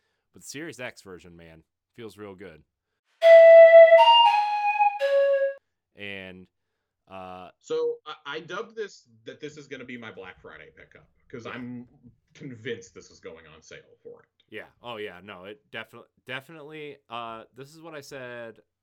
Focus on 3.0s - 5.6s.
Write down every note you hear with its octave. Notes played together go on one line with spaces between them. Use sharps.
E5
A#5
G#5
C#5